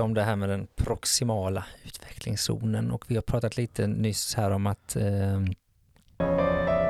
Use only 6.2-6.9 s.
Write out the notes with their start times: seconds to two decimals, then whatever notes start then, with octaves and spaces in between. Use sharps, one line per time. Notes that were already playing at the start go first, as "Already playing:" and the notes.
Already playing: E2 C#3 F3 C#5 D#5
6.38 C5 D5
6.67 D5 E5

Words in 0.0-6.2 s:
om det här med den proximala utvecklingszonen och vi har pratat lite nyss här om att eh,